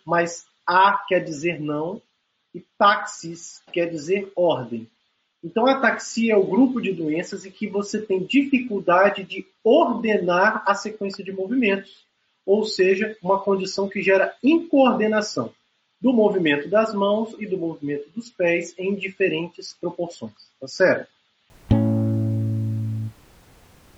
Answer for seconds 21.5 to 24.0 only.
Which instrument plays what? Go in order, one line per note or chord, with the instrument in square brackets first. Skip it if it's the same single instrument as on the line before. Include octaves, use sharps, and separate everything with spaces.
[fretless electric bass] A2 C#4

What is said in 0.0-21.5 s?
mas a quer dizer não e taxis quer dizer ordem. Então, a ataxia é o grupo de doenças em que você tem dificuldade de ordenar a sequência de movimentos, ou seja, uma condição que gera incoordenação do movimento das mãos e do movimento dos pés em diferentes proporções, tá certo?